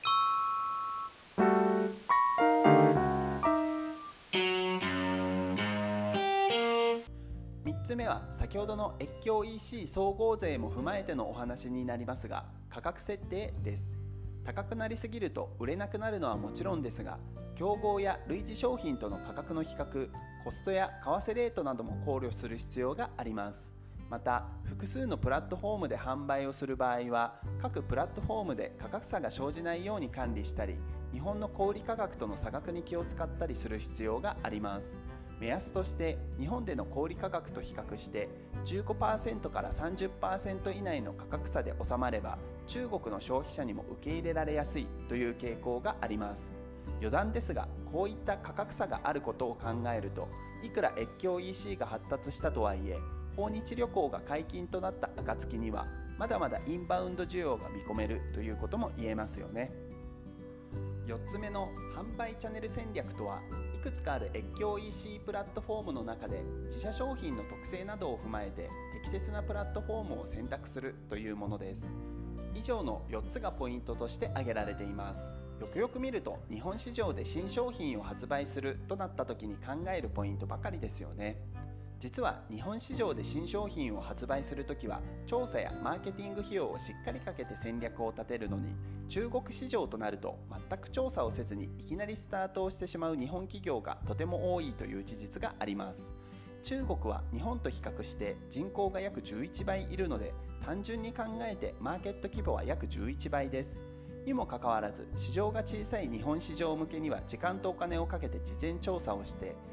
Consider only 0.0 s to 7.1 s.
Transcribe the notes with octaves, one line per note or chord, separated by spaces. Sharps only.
C#6 E6 D#7
G3 A3 F#4 A4
B5 C#6 A#6
D#4 A#4 F5
D3 D#3 A3 D#4 G4 F5
C#2 F#4
D#4 E5 A#5 D6
F#3
F#2
G#2
G4
A#3